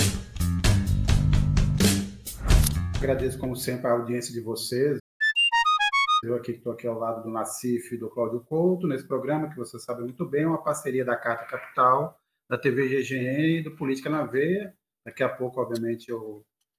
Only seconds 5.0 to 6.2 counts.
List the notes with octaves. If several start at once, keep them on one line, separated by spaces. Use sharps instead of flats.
A6
F7
A#5
D#6
G#5
C#6
D#6